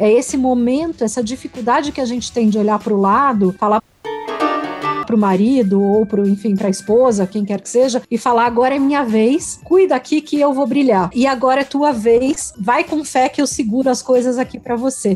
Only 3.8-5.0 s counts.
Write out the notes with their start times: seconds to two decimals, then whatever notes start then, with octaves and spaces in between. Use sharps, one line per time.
4.05 A4 A#4
4.28 A3 C4 D4 G#4 A#4
4.40 D4 D#4 F4 G4 A#4 D5
4.64 F#3
4.82 D3 G4 A5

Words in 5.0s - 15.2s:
para o marido ou pro, enfim, para a esposa, quem quer que seja, e falar agora é minha vez, cuida aqui que eu vou brilhar. E agora é tua vez, vai com fé que eu seguro as coisas aqui para você.